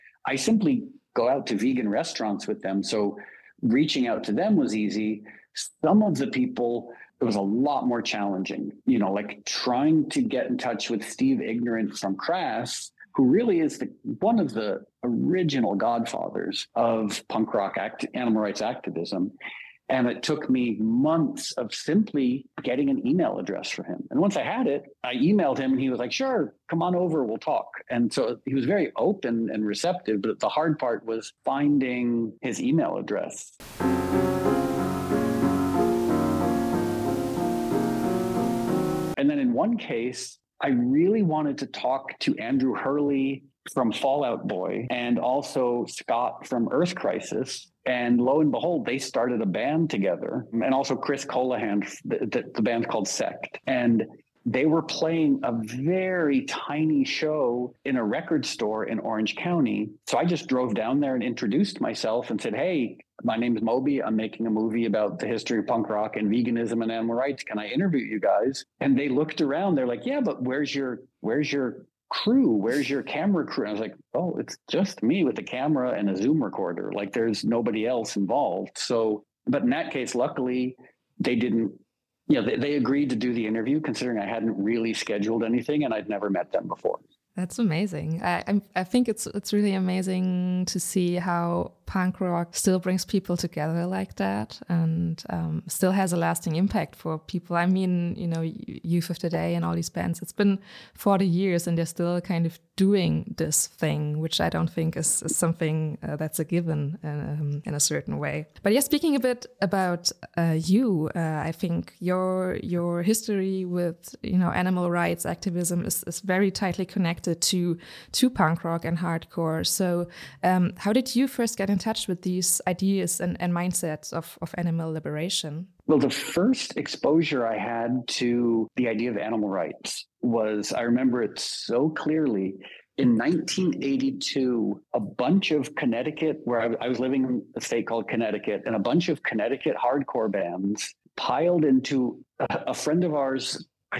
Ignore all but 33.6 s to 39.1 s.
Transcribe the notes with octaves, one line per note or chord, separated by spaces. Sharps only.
F2 C#3 F#3 C4
C3 F#3 C#4
C#3 G#3 C4 F4 G#4
F#2 C#3 F#3
A#2 G#3 C#4 F4
F#2 C#3 F#3
F3 A#3 F4 G#4
F#2 D#3 A#3 D#4
F3 A#3 C#4
G#2 F3 A#3 D#4
C#3 F3 C4
F3 A#3 D#4
C3 F3 A#3 D#4 G#4
A#2 F#3 A#3 F4
C3 F3 A#3
D#3 F#3 C4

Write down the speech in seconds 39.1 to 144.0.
And then in one case, I really wanted to talk to Andrew Hurley from Fall Out Boy and also Scott from Earth Crisis. And lo and behold, they started a band together. And also Chris Colohan, the, the, the called Sect. And they were playing a very tiny show in a record store in Orange County. So I just drove down there and introduced myself and said, Hey, my name is Moby. I'm making a movie about the history of punk rock and veganism and animal rights. Can I interview you guys? And they looked around. They're like, Yeah, but where's your where's your crew? Where's your camera crew? And I was like, Oh, it's just me with a camera and a Zoom recorder. Like there's nobody else involved. So, but in that case, luckily, they didn't yeah, they, they agreed to do the interview considering I hadn't really scheduled anything and I'd never met them before. That's amazing. I, I think it's it's really amazing to see how punk rock still brings people together like that and um, still has a lasting impact for people. I mean, you know, Youth of Today and all these bands. It's been 40 years and they're still kind of doing this thing, which I don't think is, is something uh, that's a given um, in a certain way. But yeah, speaking a bit about uh, you, uh, I think your your history with you know animal rights activism is, is very tightly connected to to punk rock and hardcore. So, um, how did you first get touch with these ideas and, and mindsets of, of animal liberation? Well, the first exposure I had to the idea of animal rights was I remember it so clearly. In 1982, a bunch of Connecticut, where I, I was living in a state called Connecticut, and a bunch of Connecticut hardcore bands piled into a friend of ours I